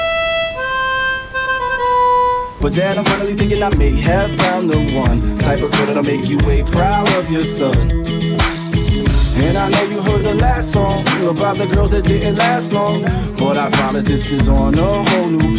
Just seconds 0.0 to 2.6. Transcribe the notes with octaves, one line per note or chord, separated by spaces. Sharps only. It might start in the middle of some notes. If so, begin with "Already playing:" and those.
Already playing: E5
C5
C5
C5
B4
C5
B4